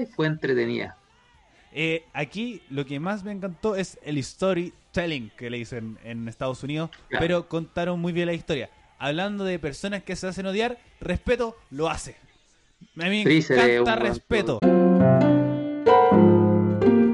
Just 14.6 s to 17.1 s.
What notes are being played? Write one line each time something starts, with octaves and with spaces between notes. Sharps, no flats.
F#3 C4 F4
C3
D4
A#4 C5 F#5 B5
G#2 F3
A#3 G4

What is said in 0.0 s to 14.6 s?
fue entretenida. Aquí lo que más me encantó es el storytelling que le dicen en Estados Unidos, Claro. pero contaron muy bien la historia. Hablando de personas que se hacen odiar, respeto lo hace. A mí me Freezer un encanta respeto.